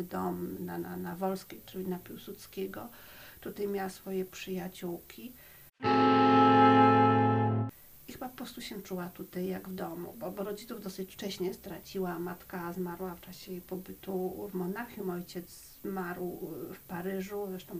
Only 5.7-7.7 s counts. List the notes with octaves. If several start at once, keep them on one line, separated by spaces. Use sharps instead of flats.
A2 C4 F#4 G#4 A4 G#5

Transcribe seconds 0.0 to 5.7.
dom na, na, na Wolskiej, czyli na Piłsudskiego. Tutaj miała swoje przyjaciółki